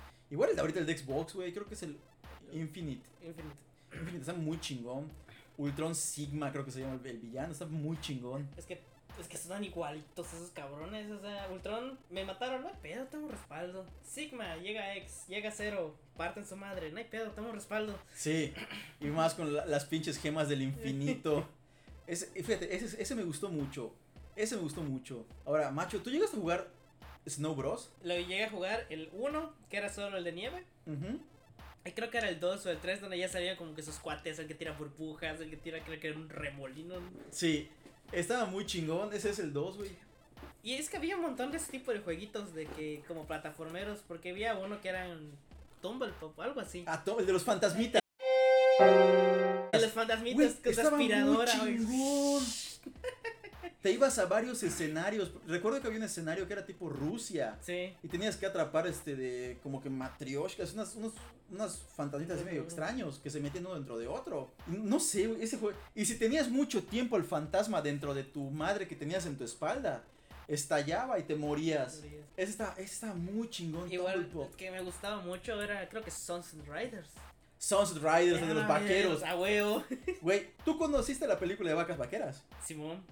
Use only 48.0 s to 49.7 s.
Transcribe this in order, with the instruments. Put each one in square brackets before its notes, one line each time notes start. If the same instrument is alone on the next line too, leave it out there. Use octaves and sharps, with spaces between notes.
[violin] C5 G5
[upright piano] F#3 G4 D#5